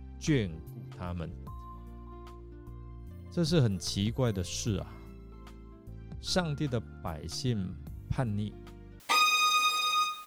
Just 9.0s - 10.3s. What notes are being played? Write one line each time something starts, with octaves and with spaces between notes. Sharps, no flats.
D#6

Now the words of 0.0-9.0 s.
眷顾他们。这是很奇怪的事啊！上帝的百姓叛逆，